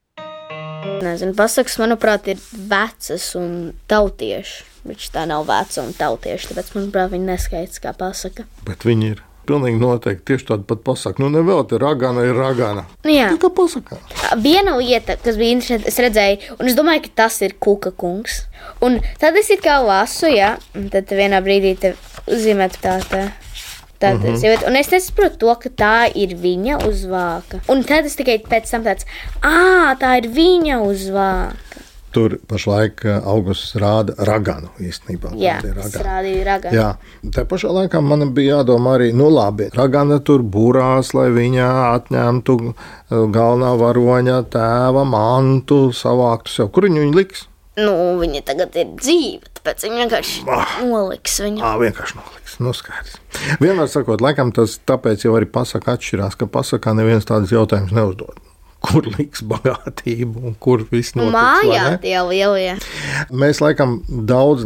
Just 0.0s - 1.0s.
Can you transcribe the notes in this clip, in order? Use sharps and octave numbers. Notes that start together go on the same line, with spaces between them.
D#4
D#3
G3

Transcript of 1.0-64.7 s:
nezinu, pasakas, manuprāt, ir vecas un tautieši. Bet tā nav veca un tautieši, tāpēc, manuprāt, viņi neskaitās kā pasaka. Bet viņi ir. Pilnīgi noteikti tieši tāda pat pasaka. Nu, nevēl te ragana ir ragana. Nu, jā, Tā kā pasakā. viena lieta, kas bija interesanta, es redzēju, un es domāju, ka tas ir kuka kungs. Un tad es it kā lasu, jā, un tad vienā brīdī te uzzīmēt tā, tā. Tā, mm -hmm. Un es nesaprotu to, ka tā ir viņa uzvāka. Un tad es tikai pēc tam tāds, ah, tā ir viņa uzvāka. Tur pašlaik eh, augusts rāda raganu īstenībā. Jā, Tāda tas ragana. rādīja raganu. Jā, tā pašā laikā man bija jādomā arī, nu labi, ragana tur būrās, lai viņa atņemtu eh, galvenā varoņa tēva mantu, savāktu sev. Kur viņu viņa liks? Nu, viņa tagad ir dzīva, tāpēc viņa vienkārši noliks viņu. Ā, vienkārši noliks. Nu, skaidrs. Vienmēr sakot, laikam tas tāpēc jau arī pasaka atšķirās, ka pasakā neviens tādas jautājumus neuzdod. Kur liks bagātību un kur viss notiks? mājā tie lielie. Mēs laikam daudz